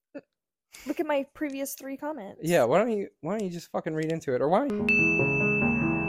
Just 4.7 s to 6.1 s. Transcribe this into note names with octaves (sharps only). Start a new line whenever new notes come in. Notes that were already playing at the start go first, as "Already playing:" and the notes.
Already playing: G#3
D#2
E7
E3
C#3
G#3
D#2
E3